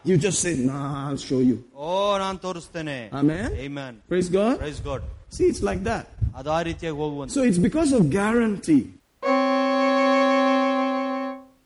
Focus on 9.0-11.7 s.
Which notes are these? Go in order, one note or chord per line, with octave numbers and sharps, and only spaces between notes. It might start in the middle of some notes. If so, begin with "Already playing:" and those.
C4 C#5